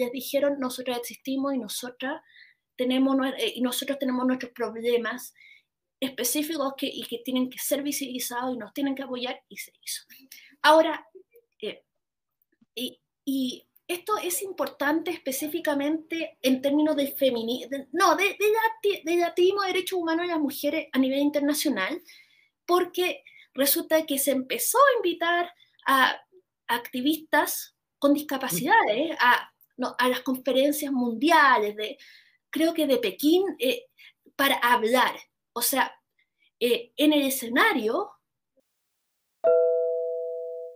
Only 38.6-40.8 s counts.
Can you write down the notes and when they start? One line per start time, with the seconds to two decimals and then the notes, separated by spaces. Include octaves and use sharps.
39.44 B4 E5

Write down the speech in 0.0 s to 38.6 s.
les dijeron, nosotros existimos y nosotras tenemos, y nosotros tenemos nuestros problemas específicos que, y que tienen que ser visibilizados y nos tienen que apoyar y se hizo. Ahora, eh, y, y, esto es importante específicamente en términos del feminismo, no, de, de, del activismo de derechos humanos de las mujeres a nivel internacional, porque resulta que se empezó a invitar a activistas con discapacidades a, a las conferencias mundiales, de, creo que de Pekín, eh, para hablar o sea, eh, en el escenario